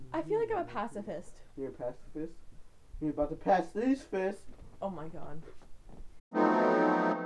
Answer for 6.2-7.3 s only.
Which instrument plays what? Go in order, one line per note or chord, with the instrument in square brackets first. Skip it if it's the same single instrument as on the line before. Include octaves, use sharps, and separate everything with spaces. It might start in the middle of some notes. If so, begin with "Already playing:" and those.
[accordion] F3 F#3 A3 B3 C4 D#4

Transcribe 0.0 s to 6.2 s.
I feel like I'm a pacifist. You're a pacifist. You're about to pass these fists. Oh my god.